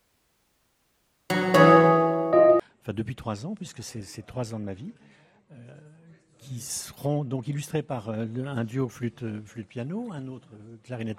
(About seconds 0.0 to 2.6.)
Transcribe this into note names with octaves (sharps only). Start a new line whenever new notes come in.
F#3
E3 G#4 C#5
F4 D#5